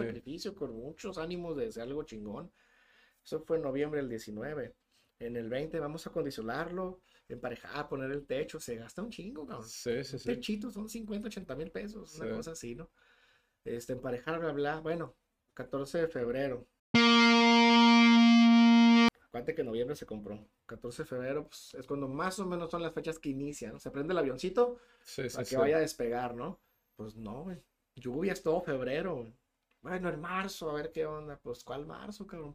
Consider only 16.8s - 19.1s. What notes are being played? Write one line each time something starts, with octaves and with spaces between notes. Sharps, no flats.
A#3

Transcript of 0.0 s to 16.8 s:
sacrificio, con muchos ánimos de hacer algo chingón. Eso fue en noviembre del 19. En el 20 vamos a condicionarlo, emparejar, poner el techo. Se gasta un chingo, cabrón. sí, sí, sí. techito son 50, 80 mil pesos, una Sí. cosa así, ¿no? Este, emparejar, bla, bla. Bueno, 14 de febrero.